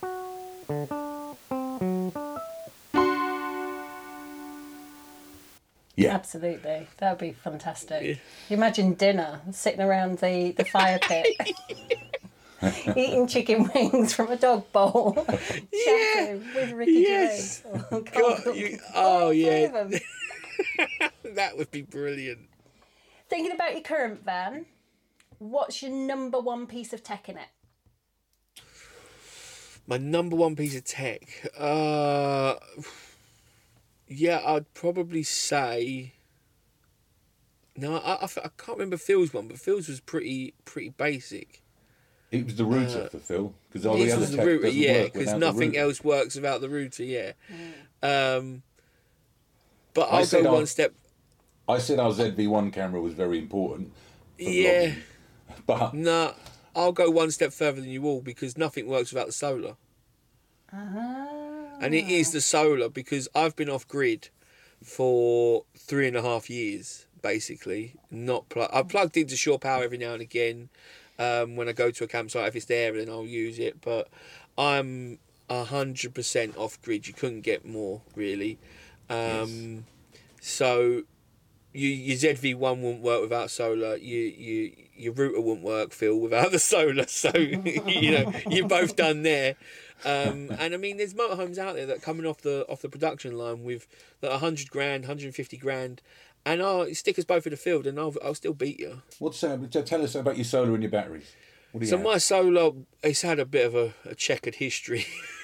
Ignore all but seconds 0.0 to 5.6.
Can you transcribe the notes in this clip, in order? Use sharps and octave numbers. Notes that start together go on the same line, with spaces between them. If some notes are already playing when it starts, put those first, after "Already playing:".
F#4
D3
D4
C4
F#3
D4
E5
D4 F#4 C6